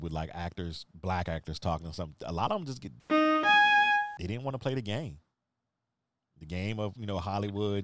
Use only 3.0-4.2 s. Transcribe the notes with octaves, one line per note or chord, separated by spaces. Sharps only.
D#4
G#5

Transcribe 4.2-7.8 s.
they didn't want to play the game, the game of you know Hollywood